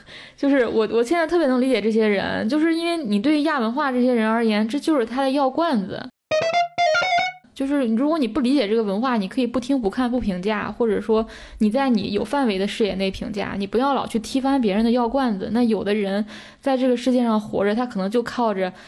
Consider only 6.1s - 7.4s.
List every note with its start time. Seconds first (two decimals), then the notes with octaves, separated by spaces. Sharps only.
6.32 D#5
6.42 E5
6.54 F5
6.78 F5
6.86 D#5
6.94 F5
7.03 F#5
7.11 F5
7.19 F#5